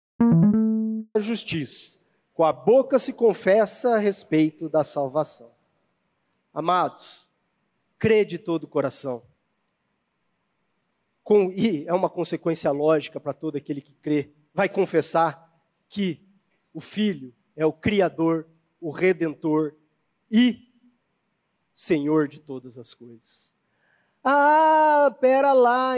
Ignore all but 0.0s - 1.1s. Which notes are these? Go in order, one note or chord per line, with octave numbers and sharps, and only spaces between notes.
A#3
E3
G#3
A3